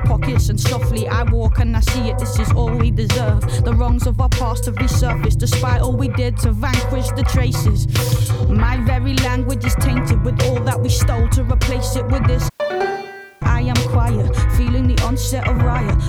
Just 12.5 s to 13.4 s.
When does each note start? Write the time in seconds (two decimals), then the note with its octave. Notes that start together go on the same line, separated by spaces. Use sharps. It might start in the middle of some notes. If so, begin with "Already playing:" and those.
12.60 D5
12.70 F#4
12.80 G4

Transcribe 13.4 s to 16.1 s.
I am quiet, feeling the onset of riot.